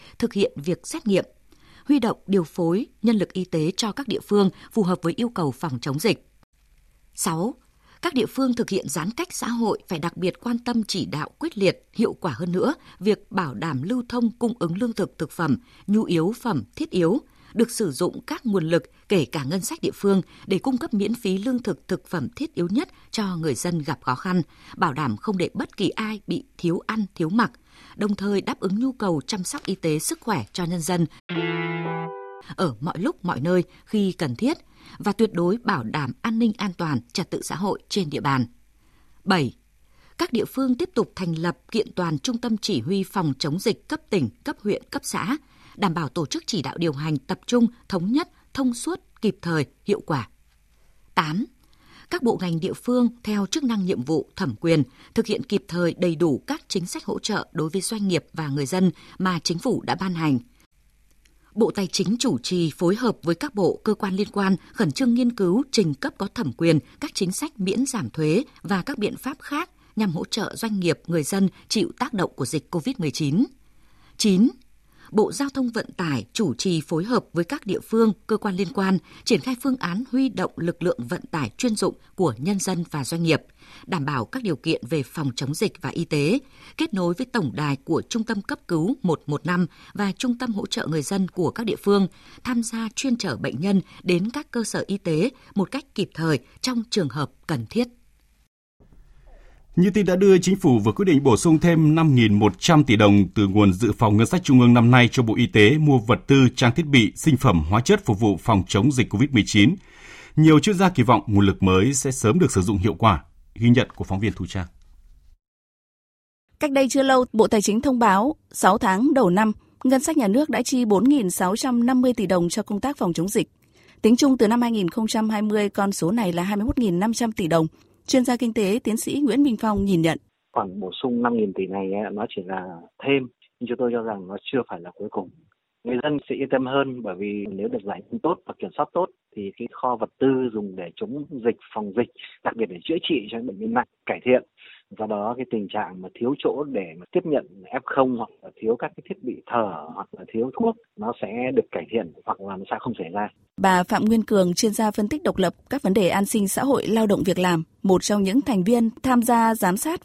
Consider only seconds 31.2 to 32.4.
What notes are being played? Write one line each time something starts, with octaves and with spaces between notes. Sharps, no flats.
F3
E3 F4 A4
G4 B4